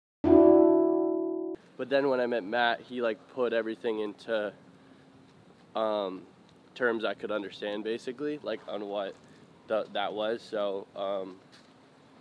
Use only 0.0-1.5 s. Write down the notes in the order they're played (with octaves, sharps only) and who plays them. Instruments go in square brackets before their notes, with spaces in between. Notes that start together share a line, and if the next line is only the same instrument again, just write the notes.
[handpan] D4 E4 F#4